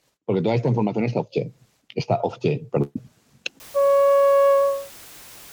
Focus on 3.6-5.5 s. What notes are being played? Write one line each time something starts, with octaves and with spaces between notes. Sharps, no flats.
C#5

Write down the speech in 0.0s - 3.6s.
porque toda esta información está off-chain. Está off-chain, perdón.